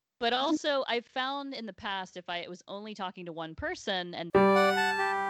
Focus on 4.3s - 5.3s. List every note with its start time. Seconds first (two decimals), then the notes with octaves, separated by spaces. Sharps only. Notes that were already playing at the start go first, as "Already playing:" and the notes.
4.34 G3 D5
4.55 F#5
4.77 A5
4.98 G4